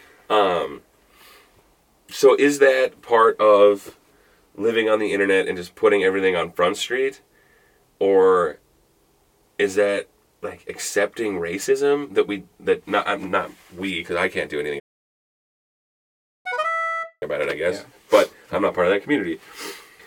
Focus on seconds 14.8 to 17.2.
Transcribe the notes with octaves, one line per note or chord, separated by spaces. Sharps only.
F#5
B4
D#5
E5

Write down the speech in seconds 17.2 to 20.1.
about it I guess Yeah. but I'm not part of that community